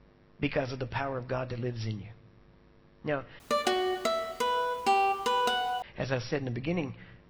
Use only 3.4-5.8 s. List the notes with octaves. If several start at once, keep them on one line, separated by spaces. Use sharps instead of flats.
D5
F#4
E5
B4
G4
B4
F#5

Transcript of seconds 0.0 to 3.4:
because of the power of God that lives in you. Now,